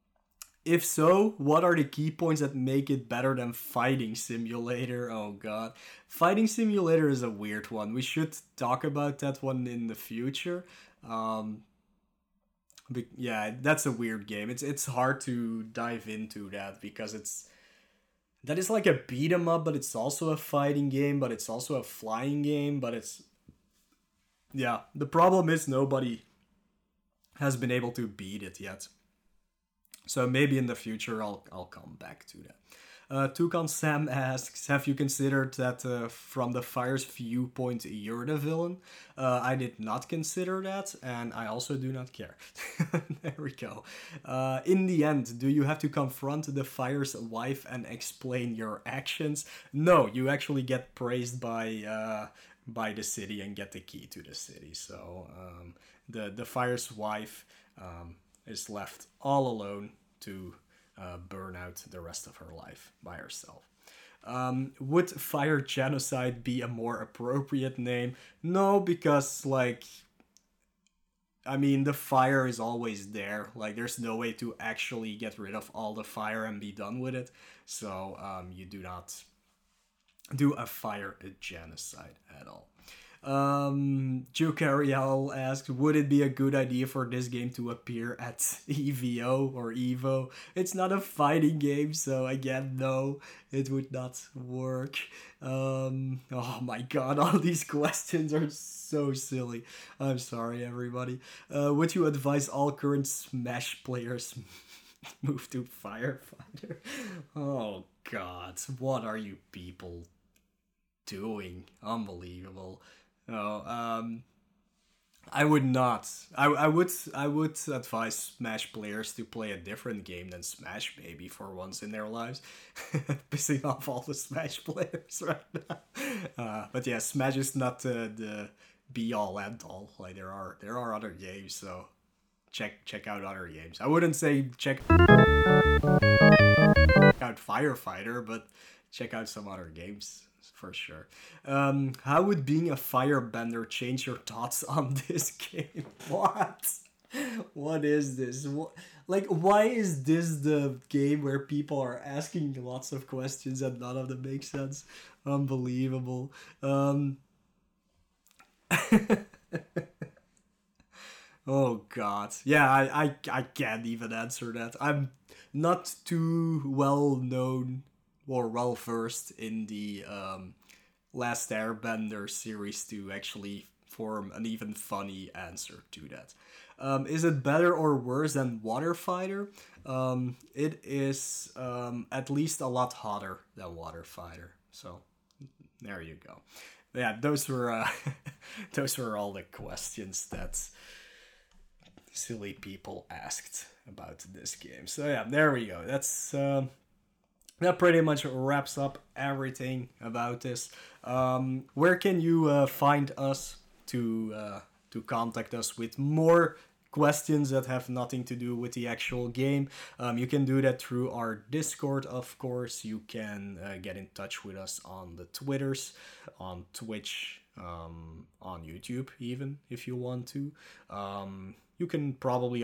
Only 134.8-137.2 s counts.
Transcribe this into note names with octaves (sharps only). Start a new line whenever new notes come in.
F2 E4
F4
C3 E3 G#3 G#4
A4
D2
D3 F#3
D2
D3 F#3
G#2 C#5
D#3 G#3
D#5
G#2 D5
D#3 G#3
D#2 C#5
C5
D3 G3
B4